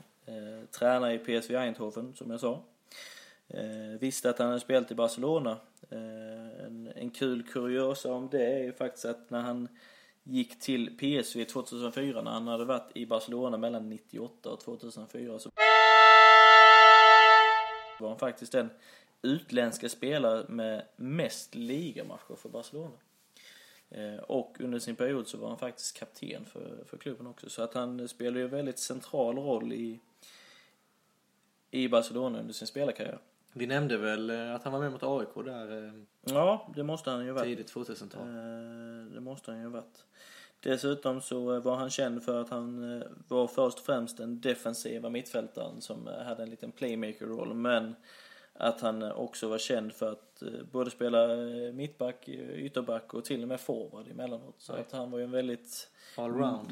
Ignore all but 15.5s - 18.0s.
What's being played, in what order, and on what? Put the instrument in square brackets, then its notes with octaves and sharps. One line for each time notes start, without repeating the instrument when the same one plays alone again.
[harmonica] A4 E5 F5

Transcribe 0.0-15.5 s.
Eh, tränar i PSV Eindhoven som jag sa. Eh, visste att han hade spelat i Barcelona. En, en kul kuriosa om det är ju faktiskt att när han gick till PSV 2004 när han hade varit i Barcelona mellan 98 och 2004 så